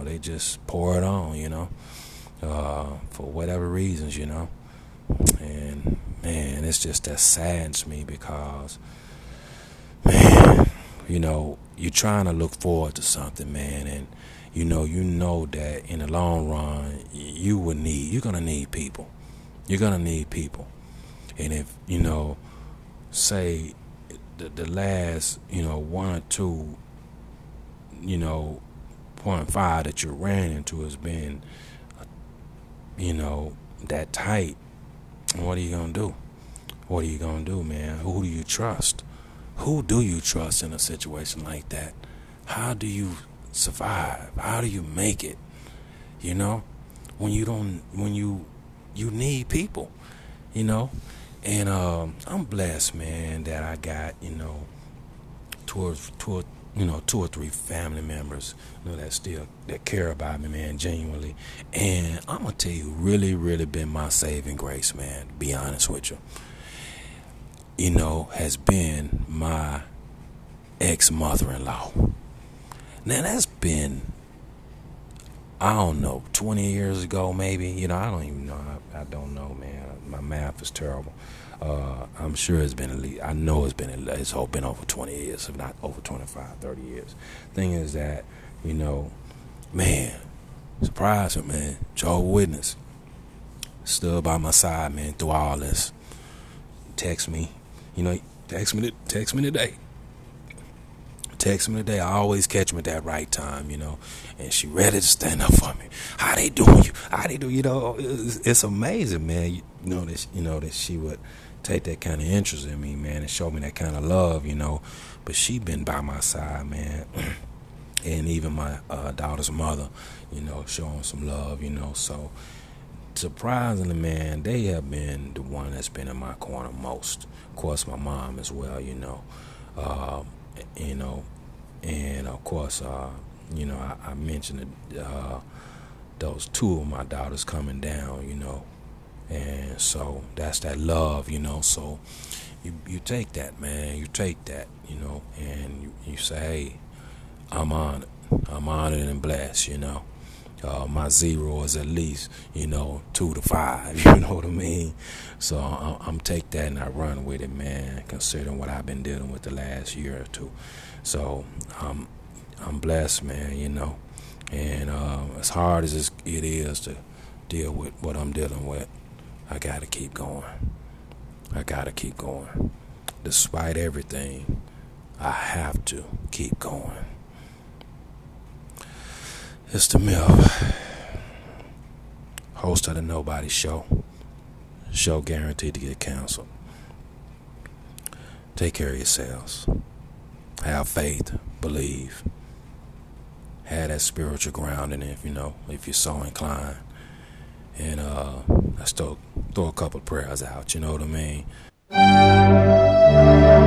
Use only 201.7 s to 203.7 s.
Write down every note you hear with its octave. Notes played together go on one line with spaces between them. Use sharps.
G1 G2 G3 G5
E5
D2 D3 G3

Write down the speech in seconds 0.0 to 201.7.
They just pour it on, you know, uh, for whatever reasons, you know. And man, it's just that saddens me because man, you know, you're trying to look forward to something, man, and you know, you know that in the long run, you will need, you're gonna need people. You're gonna need people, and if you know, say, the the last, you know, one or two, you know, point five that you ran into has been, you know, that tight. What are you gonna do? What are you gonna do, man? Who do you trust? Who do you trust in a situation like that? How do you survive? How do you make it? You know, when you don't, when you, you need people, you know, and um, I'm blessed, man, that I got, you know, towards, toward, you know, two or three family members, you know, that still that care about me, man, genuinely. And I'm gonna tell you, really, really been my saving grace, man. To be honest with you you know, has been my ex mother in law. Now, that's been, I don't know, 20 years ago, maybe. You know, I don't even know. I, I don't know, man. My math is terrible. Uh, I'm sure it's been at least, I know it's been, it's been over 20 years, if not over 25, 30 years. Thing is that, you know, man, surprise surprising, man. Joe Witness stood by my side, man, through all this. Text me, you know, text me, text me today. text me today. I always catch me at that right time, you know. And she ready to stand up for me. How they doing you? How they do? You know, it's, it's amazing, man. Know that you know that she would take that kind of interest in me, man, and show me that kind of love, you know. But she been by my side, man. and even my uh, daughter's mother, you know, showing some love, you know. So surprisingly, man, they have been the one that's been in my corner most. Of course, my mom as well, you know. Uh, you know, and of course, uh, you know, I, I mentioned uh, those two of my daughters coming down, you know, and so that's that love, you know. So you you take that, man, you take that, you know, and you, you say, hey, I'm honored, I'm honored and blessed, you know. Uh, my zero is at least, you know, two to five. You know what I mean? So I'm, I'm take that and I run with it, man. Considering what I've been dealing with the last year or two, so um, I'm blessed, man. You know, and uh, as hard as it is to deal with what I'm dealing with, I gotta keep going. I gotta keep going, despite everything. I have to keep going. It's the Mill, host of the Nobody Show. Show guaranteed to get canceled. Take care of yourselves. Have faith. Believe. Have that spiritual grounding if you know, if you're so inclined. And uh I still throw a couple prayers out, you know what I mean?